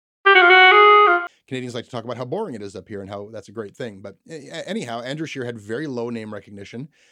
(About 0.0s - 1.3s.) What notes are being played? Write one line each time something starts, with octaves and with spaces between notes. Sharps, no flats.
G4
F#4
F4
F#4
G#4
F4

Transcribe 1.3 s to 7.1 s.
Canadians like to talk about how boring it is up here and how that's a great thing. But anyhow, Andrew Scheer had very low name recognition.